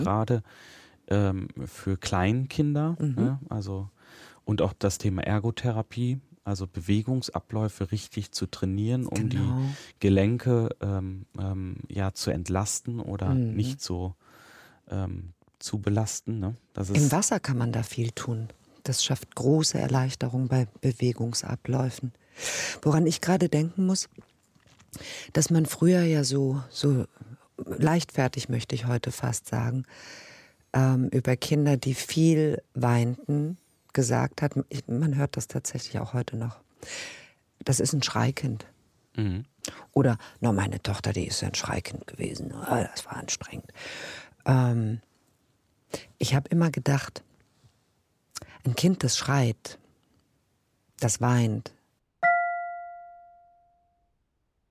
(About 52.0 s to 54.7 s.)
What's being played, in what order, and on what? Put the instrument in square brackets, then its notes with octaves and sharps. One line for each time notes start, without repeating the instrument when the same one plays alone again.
[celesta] F5 F6 B6